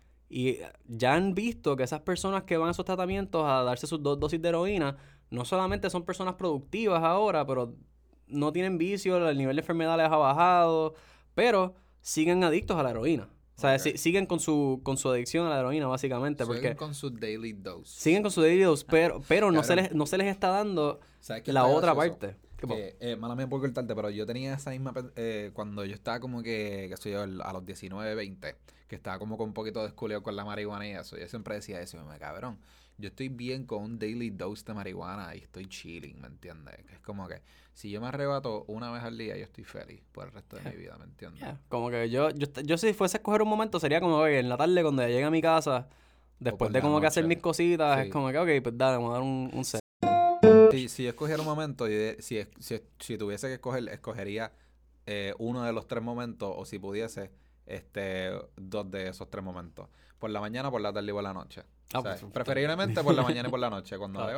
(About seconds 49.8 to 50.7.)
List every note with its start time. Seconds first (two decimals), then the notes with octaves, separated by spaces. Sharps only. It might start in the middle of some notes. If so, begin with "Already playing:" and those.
50.03 F4
50.43 A3